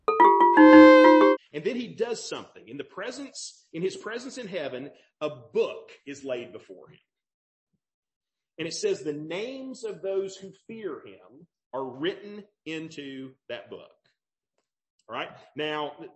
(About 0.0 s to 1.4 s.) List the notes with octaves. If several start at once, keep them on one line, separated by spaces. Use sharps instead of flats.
A4
F4
G4
F4
D#4 C5
D#4
F4
G4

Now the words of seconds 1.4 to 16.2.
And then he does something. In the presence, in his presence in heaven, a book is laid before him. And it says the names of those who fear him are written into that book. All right. Now